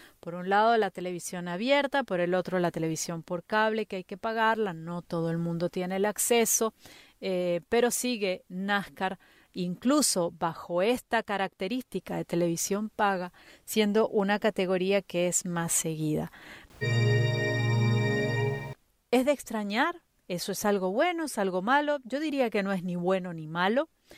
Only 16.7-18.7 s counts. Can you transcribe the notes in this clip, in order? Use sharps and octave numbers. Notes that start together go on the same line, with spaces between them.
A#2 C#3 G#3 A#5 A#6 D7